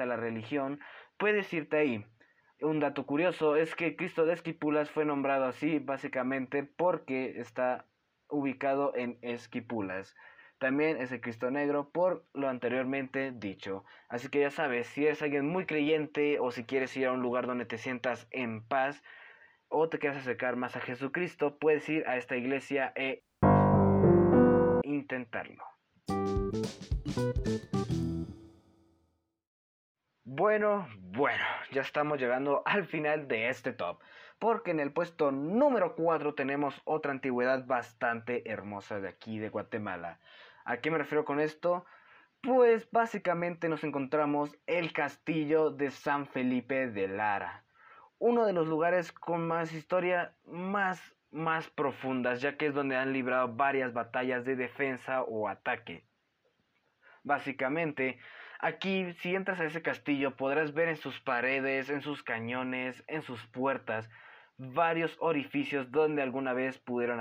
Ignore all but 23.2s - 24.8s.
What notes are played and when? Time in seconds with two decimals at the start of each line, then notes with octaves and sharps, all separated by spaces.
23.43 G1
23.73 G2
24.03 F3
24.32 B3